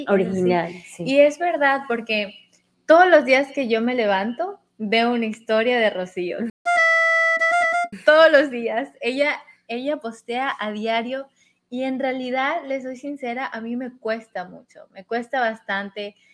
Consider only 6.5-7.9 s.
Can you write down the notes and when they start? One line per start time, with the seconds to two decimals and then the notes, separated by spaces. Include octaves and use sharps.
6.66 F5
6.76 E5
7.40 E5
7.52 F5
7.61 E5
7.73 F5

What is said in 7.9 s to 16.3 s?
Todos los días. Ella, ella postea a diario y en realidad, les soy sincera, a mí me cuesta mucho, me cuesta bastante.